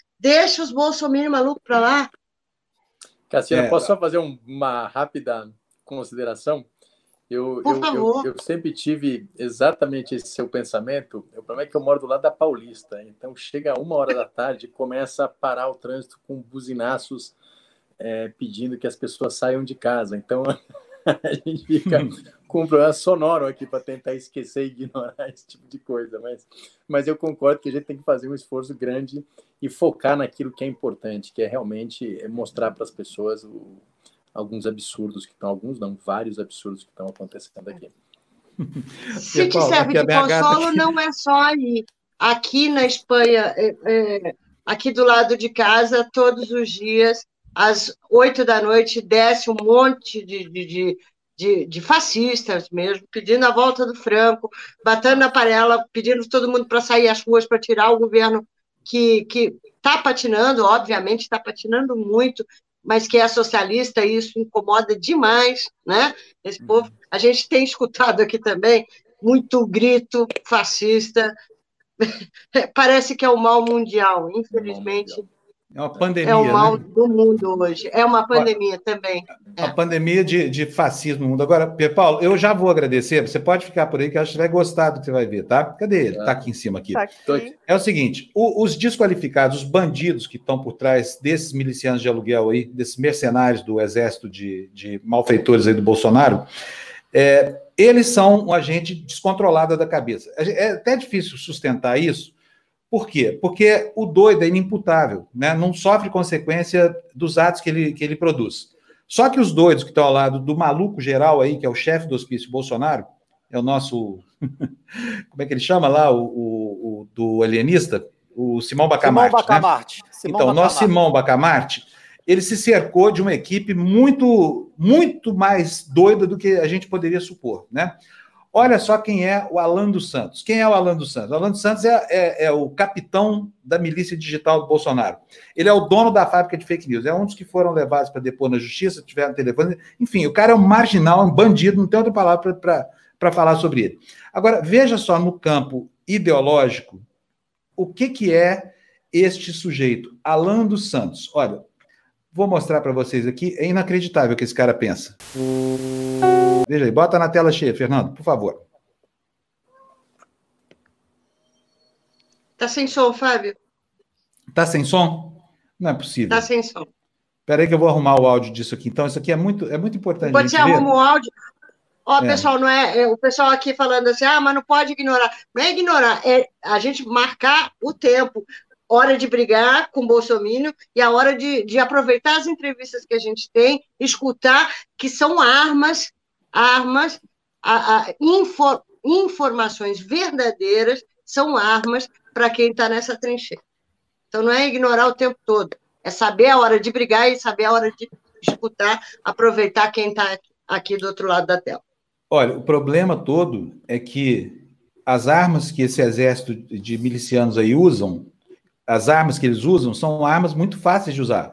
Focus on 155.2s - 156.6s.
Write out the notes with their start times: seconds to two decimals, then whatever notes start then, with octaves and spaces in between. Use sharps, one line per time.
155.35 C3
155.79 C3
156.22 F#4